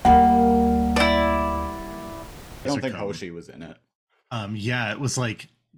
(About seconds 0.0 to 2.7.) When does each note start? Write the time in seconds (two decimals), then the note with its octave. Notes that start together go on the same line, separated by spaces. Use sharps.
0.05 D2 D3 G3 A#3 F#5
0.96 E4 D5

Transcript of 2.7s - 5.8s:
don't think Cone, Hoshi was in it. Um, yeah, it was like